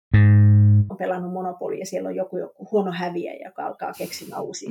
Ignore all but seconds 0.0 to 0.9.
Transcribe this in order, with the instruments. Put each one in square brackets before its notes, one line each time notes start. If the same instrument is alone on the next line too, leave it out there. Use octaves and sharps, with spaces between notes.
[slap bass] G#2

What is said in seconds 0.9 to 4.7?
on pelannut Monopoli ja siellä on joku, joku huono häviä, joka alkaa keksimään uusia